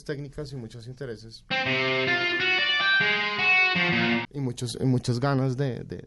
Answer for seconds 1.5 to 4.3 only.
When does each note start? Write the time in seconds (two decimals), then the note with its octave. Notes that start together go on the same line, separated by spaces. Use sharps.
1.51 C4
1.66 C3
2.07 F4
2.40 F#4
2.58 D5
2.81 G5
3.01 G#3
3.39 F#4
3.76 F3
3.92 A#2